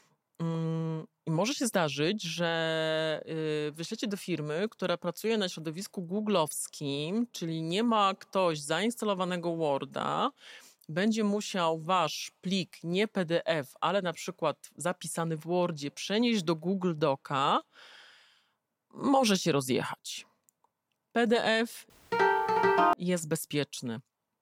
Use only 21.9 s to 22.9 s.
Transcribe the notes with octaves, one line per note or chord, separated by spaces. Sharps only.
A#4
G4 A4
A4
A#4
G4 A4
D#4 F4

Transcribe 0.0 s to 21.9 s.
Mm, I może się zdarzyć, że y, wyślecie do firmy, która pracuje na środowisku googlowskim, czyli nie ma ktoś zainstalowanego Worda, będzie musiał wasz plik nie PDF, ale na przykład zapisany w Wordzie przenieść do Google Doca, może się rozjechać. PDF